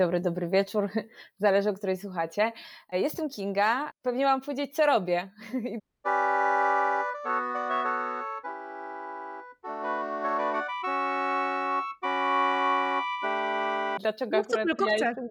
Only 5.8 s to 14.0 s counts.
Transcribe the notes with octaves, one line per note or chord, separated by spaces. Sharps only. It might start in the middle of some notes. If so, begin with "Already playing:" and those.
C#4 G4 B4 D5
D5
B3 F#4 A4 C#5
D5 F#5
C#5 E5
A4 C#5
C#4 E4 G4 B4
A3 D4 F#4 A4
B4
A4 C#5
B4 D5
D5 F#5
B5 D6
C#4 F#4 C#6 E6
C#4 F#4 B5 D6
A3 D4 G4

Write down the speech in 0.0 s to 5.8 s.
dobry, dobry wieczór, zależy o której słuchacie. Jestem Kinga, pewnie mam powiedzieć, co robię i